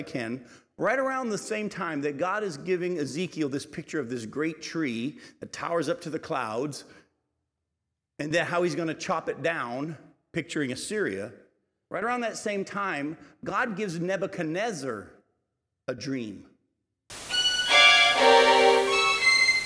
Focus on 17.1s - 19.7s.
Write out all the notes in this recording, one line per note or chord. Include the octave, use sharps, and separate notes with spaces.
F#6
D5 F5 F#5 D6 G#6
C4 G4 A#4 C#5 D5
C#6 E6
C7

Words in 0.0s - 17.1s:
can, right around the same time that God is giving Ezekiel this picture of this great tree that towers up to the clouds, and then how he's going to chop it down, picturing Assyria, Right around that same time, God gives Nebuchadnezzar a dream.